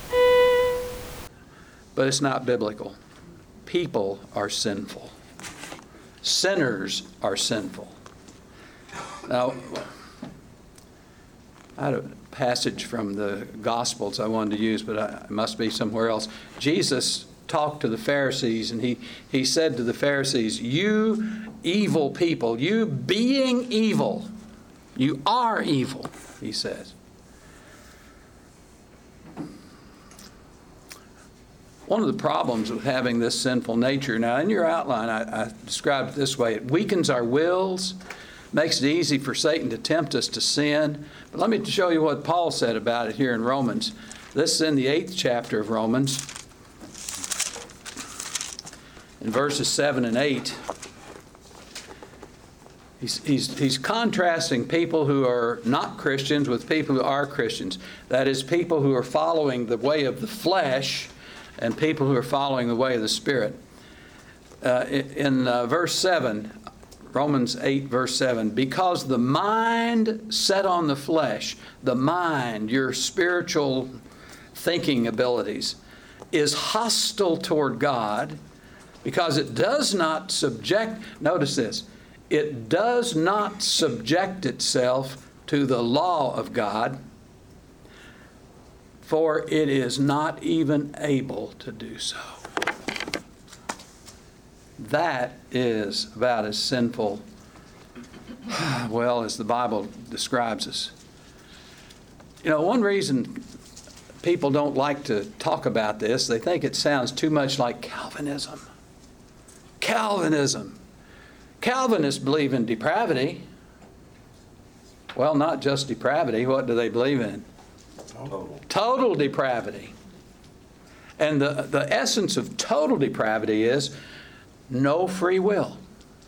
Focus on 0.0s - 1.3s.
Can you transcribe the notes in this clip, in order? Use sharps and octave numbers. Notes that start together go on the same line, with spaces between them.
B4